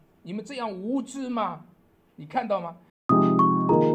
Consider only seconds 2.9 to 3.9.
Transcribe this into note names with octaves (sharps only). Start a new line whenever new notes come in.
C3 F3 G#3 D#4 G4 D#6
C#6
D#3 A#3 F4 G#4 A#5